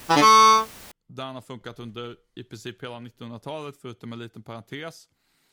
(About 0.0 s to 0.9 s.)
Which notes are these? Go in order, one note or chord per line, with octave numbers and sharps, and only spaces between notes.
E3
D3
A3